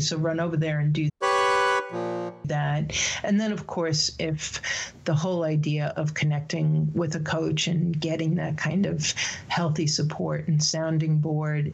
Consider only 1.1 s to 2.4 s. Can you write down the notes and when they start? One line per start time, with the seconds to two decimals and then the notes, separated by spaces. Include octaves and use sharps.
1.22 G4 B4 C#5 B5 C#6 F#6
1.92 A#2 F3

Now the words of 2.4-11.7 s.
that. And then, of course, if the whole idea of connecting with a coach and getting that kind of healthy support and sounding board